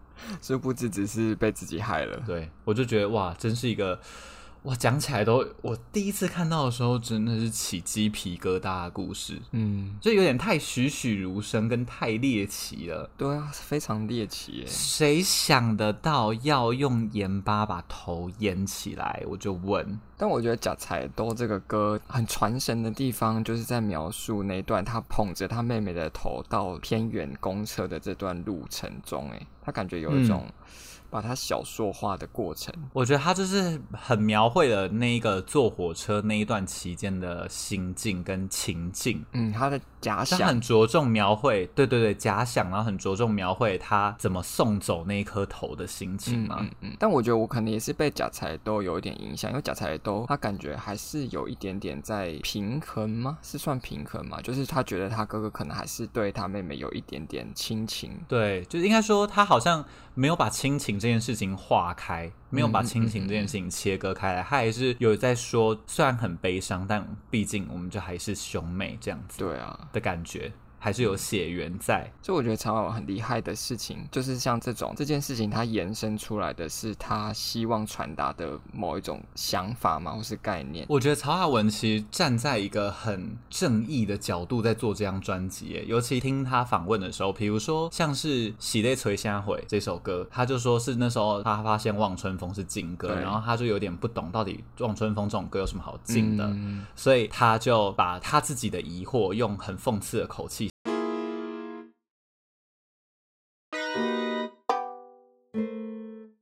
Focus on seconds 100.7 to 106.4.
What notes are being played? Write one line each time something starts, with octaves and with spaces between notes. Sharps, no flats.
A#3 E4 F4 G#4
D#4 B4 A#6
A#3 F#4 G4
B3 G4
A3 A#4 C5